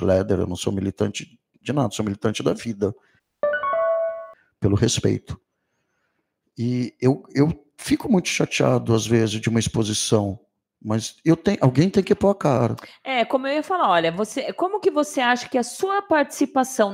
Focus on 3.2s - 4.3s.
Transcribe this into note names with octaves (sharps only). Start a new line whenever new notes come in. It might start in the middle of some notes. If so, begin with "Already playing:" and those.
D5
F#6
C#6
E5